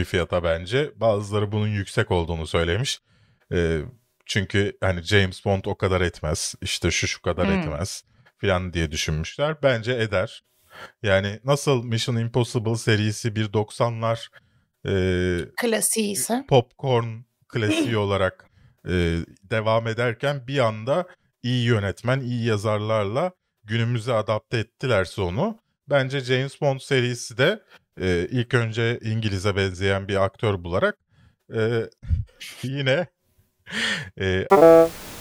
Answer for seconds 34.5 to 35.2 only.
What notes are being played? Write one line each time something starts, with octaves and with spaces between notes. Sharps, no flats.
G3
D3
E3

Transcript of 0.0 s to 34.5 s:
bir fiyata bence. Bazıları bunun yüksek olduğunu söylemiş. Ee, çünkü hani James Bond o kadar etmez. işte şu şu kadar Hmm. etmez falan diye düşünmüşler. Bence eder. Yani nasıl Mission Impossible serisi bir 90'lar e, Klasiği ise. popcorn klasiği olarak e, devam ederken bir anda iyi yönetmen, iyi yazarlarla günümüze adapte ettilerse onu. Bence James Bond serisi de e, ilk önce İngiliz'e benzeyen bir aktör bularak e, yine e,